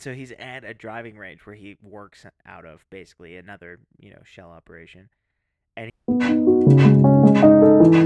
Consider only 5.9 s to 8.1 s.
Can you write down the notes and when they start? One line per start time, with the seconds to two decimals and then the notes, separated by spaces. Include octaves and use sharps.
6.08 B3
6.28 D#4
6.47 F#4
6.67 C#3
6.85 G#3
7.04 C#4
7.23 G#3
7.42 D#4
7.62 A4
7.80 E3